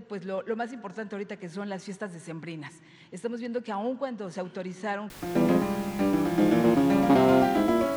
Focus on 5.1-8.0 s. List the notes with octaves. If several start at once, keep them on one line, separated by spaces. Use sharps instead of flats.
F3
E2 G3
F2 G#3
G3
G2 G3
E3
F3
G#2 F3
A#2 E3
A#2 F3
C#3 F3
G3
A#3
C#3
C3 C4
F4
G4
G#2 E4
A#2 E4
C#4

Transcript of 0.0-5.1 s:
pues lo, más importante ahorita que son las fiestas decembrinas. Estamos viendo que aun cuando se autorizaron